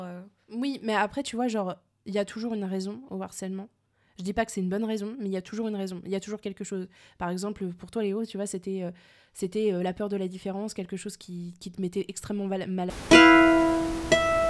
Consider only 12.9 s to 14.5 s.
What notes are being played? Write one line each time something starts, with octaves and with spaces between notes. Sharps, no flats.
E4 B4 F5
E5